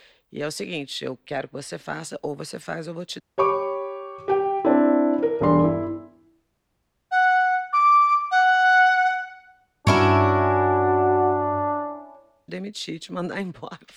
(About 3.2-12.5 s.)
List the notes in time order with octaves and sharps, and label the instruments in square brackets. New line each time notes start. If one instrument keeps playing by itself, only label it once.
[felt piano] G4 C#5 B5 C#6 D6
G4 G5
C4 D4 E4
A#4
E1 G2 C6
E4
[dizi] F#5
D6
F#5
[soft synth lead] G2 [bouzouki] C#4 E4 A#4 [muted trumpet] D4 [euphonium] F#4